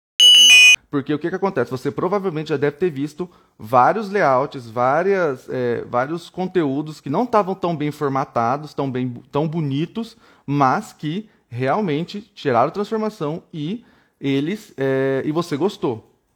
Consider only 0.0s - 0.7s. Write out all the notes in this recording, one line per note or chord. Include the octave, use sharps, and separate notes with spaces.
F#7
F7
D#7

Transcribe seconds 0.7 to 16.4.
Porque o que, que acontece? Você provavelmente já deve ter visto vários layouts, várias, é, vários conteúdos que não estavam tão bem formatados, tão, bem, tão bonitos, mas que realmente tiraram transformação e eles é, e você gostou.